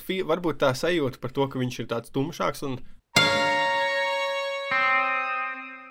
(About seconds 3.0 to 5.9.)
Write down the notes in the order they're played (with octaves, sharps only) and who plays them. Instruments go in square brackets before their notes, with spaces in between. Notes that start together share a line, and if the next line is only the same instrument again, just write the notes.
[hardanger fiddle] C#5 [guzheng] F5 [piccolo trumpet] A#5
[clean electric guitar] C4 [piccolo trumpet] D#6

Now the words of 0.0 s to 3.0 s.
varbūt tā sajūta par to, ka viņš ir tāds tumšāks un,